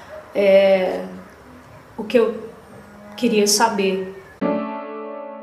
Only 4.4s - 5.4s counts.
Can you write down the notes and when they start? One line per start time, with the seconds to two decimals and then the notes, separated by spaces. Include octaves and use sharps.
4.41 A3 C#4 D4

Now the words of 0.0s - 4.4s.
é, o que eu queria saber.